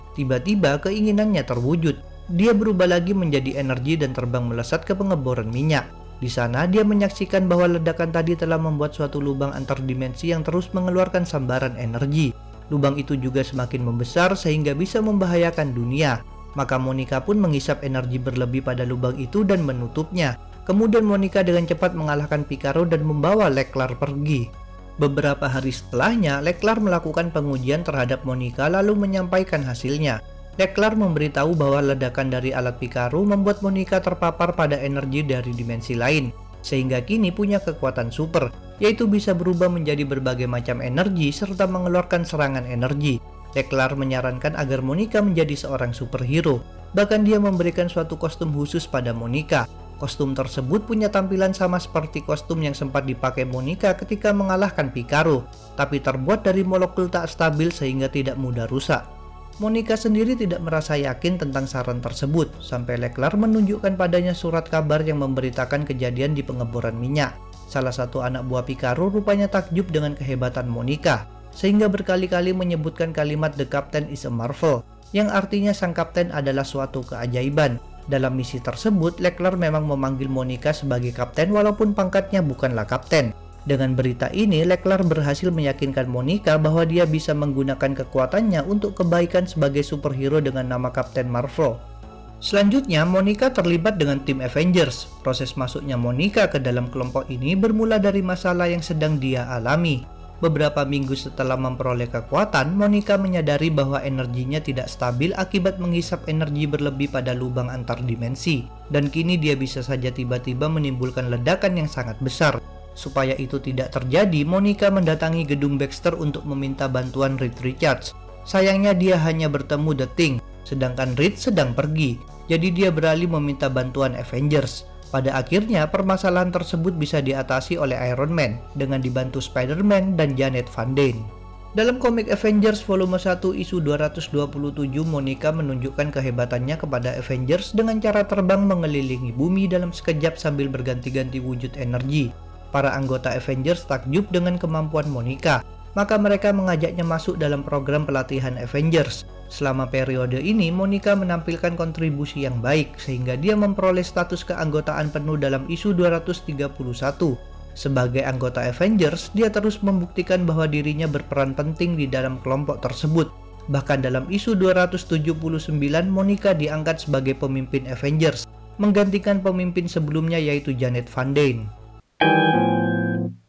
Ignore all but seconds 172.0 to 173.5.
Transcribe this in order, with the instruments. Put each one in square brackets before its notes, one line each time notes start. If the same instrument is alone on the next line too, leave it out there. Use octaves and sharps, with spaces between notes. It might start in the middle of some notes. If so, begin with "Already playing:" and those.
[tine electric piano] D#3 E3 G3 [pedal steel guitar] G5 G#5
[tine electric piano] A2 F3 B3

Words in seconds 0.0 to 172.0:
Tiba-tiba keinginannya terwujud. Dia berubah lagi menjadi energi dan terbang melesat ke pengeboran minyak. Di sana dia menyaksikan bahwa ledakan tadi telah membuat suatu lubang antar dimensi yang terus mengeluarkan sambaran energi. Lubang itu juga semakin membesar sehingga bisa membahayakan dunia. Maka Monica pun menghisap energi berlebih pada lubang itu dan menutupnya. Kemudian Monica dengan cepat mengalahkan Picaro dan membawa Leclerc pergi. Beberapa hari setelahnya, Leclerc melakukan pengujian terhadap Monica lalu menyampaikan hasilnya. Leclerc memberitahu bahwa ledakan dari alat Picaro membuat Monica terpapar pada energi dari dimensi lain, sehingga kini punya kekuatan super, yaitu bisa berubah menjadi berbagai macam energi serta mengeluarkan serangan energi. Leclerc menyarankan agar Monica menjadi seorang superhero. Bahkan dia memberikan suatu kostum khusus pada Monica. Kostum tersebut punya tampilan sama seperti kostum yang sempat dipakai Monica ketika mengalahkan Picaro, tapi terbuat dari molekul tak stabil sehingga tidak mudah rusak. Monica sendiri tidak merasa yakin tentang saran tersebut, sampai Leclerc menunjukkan padanya surat kabar yang memberitakan kejadian di pengeboran minyak. Salah satu anak buah Picaro rupanya takjub dengan kehebatan Monica sehingga berkali-kali menyebutkan kalimat The Captain is a Marvel, yang artinya sang kapten adalah suatu keajaiban. Dalam misi tersebut, Leclerc memang memanggil Monica sebagai kapten walaupun pangkatnya bukanlah kapten. Dengan berita ini, Leclerc berhasil meyakinkan Monica bahwa dia bisa menggunakan kekuatannya untuk kebaikan sebagai superhero dengan nama Kapten Marvel. Selanjutnya, Monica terlibat dengan tim Avengers. Proses masuknya Monica ke dalam kelompok ini bermula dari masalah yang sedang dia alami. Beberapa minggu setelah memperoleh kekuatan, Monica menyadari bahwa energinya tidak stabil akibat menghisap energi berlebih pada lubang antar dimensi, dan kini dia bisa saja tiba-tiba menimbulkan ledakan yang sangat besar. Supaya itu tidak terjadi, Monica mendatangi gedung Baxter untuk meminta bantuan Reed Richards. Sayangnya dia hanya bertemu The Thing, sedangkan Reed sedang pergi, jadi dia beralih meminta bantuan Avengers. Pada akhirnya, permasalahan tersebut bisa diatasi oleh Iron Man dengan dibantu Spider-Man dan Janet Van Dyne. Dalam komik Avengers volume 1 isu 227, Monica menunjukkan kehebatannya kepada Avengers dengan cara terbang mengelilingi bumi dalam sekejap sambil berganti-ganti wujud energi. Para anggota Avengers takjub dengan kemampuan Monica, maka mereka mengajaknya masuk dalam program pelatihan Avengers. Selama periode ini, Monica menampilkan kontribusi yang baik sehingga dia memperoleh status keanggotaan penuh dalam isu 231. Sebagai anggota Avengers, dia terus membuktikan bahwa dirinya berperan penting di dalam kelompok tersebut. Bahkan dalam isu 279, Monica diangkat sebagai pemimpin Avengers, menggantikan pemimpin sebelumnya yaitu Janet Van Dyne.